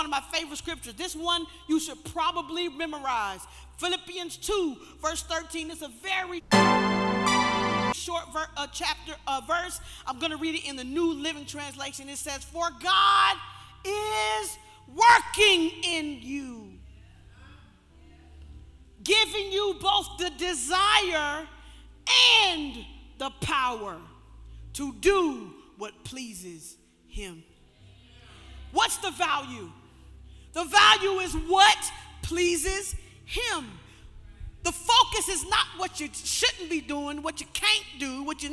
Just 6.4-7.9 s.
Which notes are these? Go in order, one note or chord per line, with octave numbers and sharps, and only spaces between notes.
A2 G3 B3 A5 C6
B5 D6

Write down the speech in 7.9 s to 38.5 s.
short ver- uh, chapter, uh, verse. I'm going to read it in the New Living Translation. It says, For God is working in you, giving you both the desire and the power to do what pleases Him. What's the value? The value is what pleases Him. The focus is not what you shouldn't be doing, what you can't do, what you're